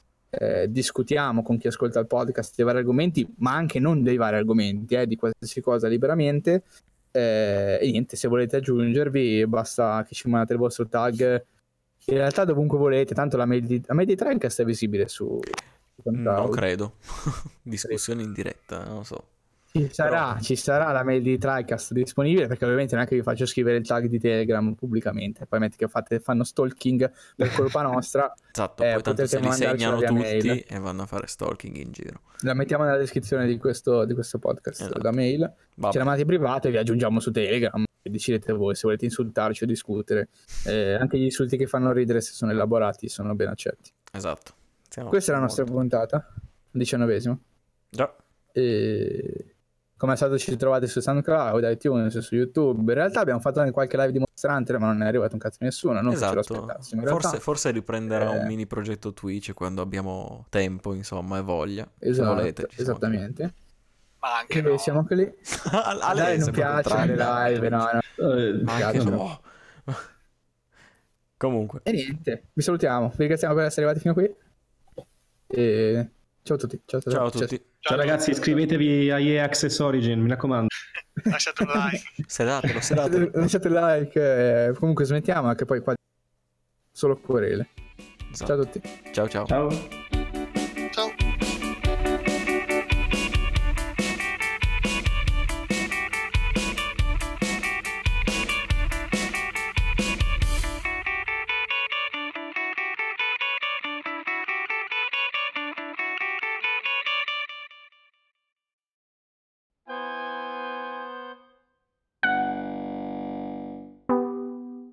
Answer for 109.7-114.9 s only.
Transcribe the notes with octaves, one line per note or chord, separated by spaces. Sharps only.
B3 E4 C5 G#5 G6
G1 F#5
B3 G4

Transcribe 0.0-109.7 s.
eh, discutiamo con chi ascolta il podcast dei vari argomenti, ma anche non dei vari argomenti, eh, di qualsiasi cosa liberamente. Eh, e niente, se volete aggiungervi, basta che ci mandate il vostro tag. In realtà, dovunque volete, tanto la mail di, la mail di Trencast è visibile su non credo. Discussione in diretta, non lo so. Ci sarà, Però... ci sarà la mail di TriCast disponibile perché ovviamente non è che vi faccio scrivere il tag di Telegram pubblicamente, poi metti che fate, fanno stalking per colpa nostra. esatto, eh, poi tanto se li segnano tutti mail. e vanno a fare stalking in giro. La mettiamo nella descrizione di questo, di questo podcast, esatto. la mail. Vabbè. Ce la mandate privata e vi aggiungiamo su Telegram. Decidete voi se volete insultarci o discutere. Eh, anche gli insulti che fanno ridere, se sono elaborati, sono ben accetti. Esatto. Siamo Questa è la nostra puntata, diciannovesima. Già. E come al solito ci trovate su SoundCloud, iTunes, su YouTube. In realtà abbiamo fatto anche qualche live dimostrante, ma non è arrivato un cazzo nessuno. Non esatto. ce lo aspettassimo. Forse, forse, riprenderà eh... un mini progetto Twitch quando abbiamo tempo, insomma, e voglia. Esatto, volete, esattamente. Ma anche no. siamo anche lì. a lei non piace le live, no, no. Eh, ma anche no. Comunque. E niente, vi salutiamo. Vi ringraziamo per essere arrivati fino a qui. E Ciao a tutti. Ciao, Ciao a tutti. Ciao ragazzi, iscrivetevi a EA Access Origin, mi raccomando. Lasciate un like. Sedatelo, sedatelo. Lasciate, lasciate like. eh, comunque smettiamo anche poi qua. Solo querele. Esatto. Ciao a tutti. Ciao ciao. Ciao.